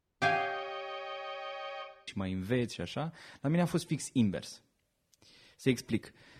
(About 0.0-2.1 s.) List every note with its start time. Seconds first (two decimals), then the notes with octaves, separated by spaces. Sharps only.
0.22 G4 C#5 D#5 F5 G5 G#5